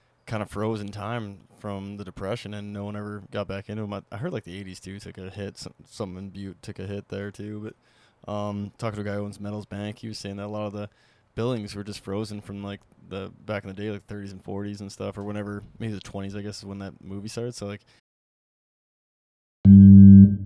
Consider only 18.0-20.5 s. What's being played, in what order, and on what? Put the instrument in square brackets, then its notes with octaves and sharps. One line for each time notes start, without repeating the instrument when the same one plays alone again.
[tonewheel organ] G2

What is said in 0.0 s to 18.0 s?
kind of froze in time from the depression, and no one ever got back into them. I, I heard like the '80s too took a hit. Some, some in Butte took a hit there too. But um, talking to a guy who owns Metals Bank, he was saying that a lot of the buildings were just frozen from like the back in the day, like 30s and 40s and stuff, or whenever maybe the 20s, I guess, is when that movie started. So like